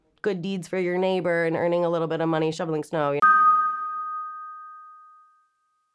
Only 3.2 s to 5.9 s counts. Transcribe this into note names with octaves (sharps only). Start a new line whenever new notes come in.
D#6 G6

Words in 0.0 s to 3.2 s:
good deeds for your neighbor and earning a little bit of money, shoveling snow, you